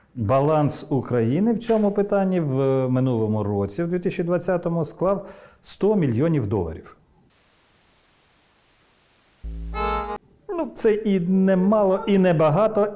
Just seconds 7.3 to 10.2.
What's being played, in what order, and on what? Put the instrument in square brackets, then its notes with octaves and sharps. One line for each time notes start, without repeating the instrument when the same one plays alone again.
[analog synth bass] A1
[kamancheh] G#3 A#3 [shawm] A4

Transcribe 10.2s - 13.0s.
Ну, це і не мало, і не багато.